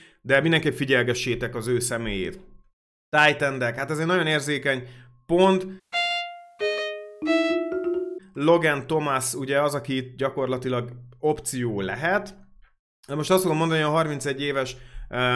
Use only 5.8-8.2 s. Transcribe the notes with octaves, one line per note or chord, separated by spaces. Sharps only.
F5
G#4 D#5
D#4
E4 E5
F4
F#4
F4
F#4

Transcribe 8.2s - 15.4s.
Logan Thomas ugye az, aki gyakorlatilag opció lehet. De most azt fogom mondani, hogy a 31 éves